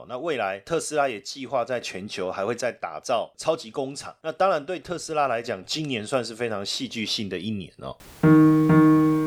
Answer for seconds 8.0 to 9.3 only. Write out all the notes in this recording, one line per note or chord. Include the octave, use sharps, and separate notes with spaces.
D#3
D#3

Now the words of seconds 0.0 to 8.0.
那未来特斯拉也计划在全球还会再打造超级工厂。那当然，对特斯拉来讲，今年算是非常戏剧性的一年哦。